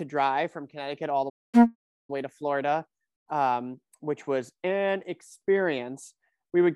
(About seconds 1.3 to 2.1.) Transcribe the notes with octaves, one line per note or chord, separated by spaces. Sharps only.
A#3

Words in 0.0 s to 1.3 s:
to drive from Connecticut all the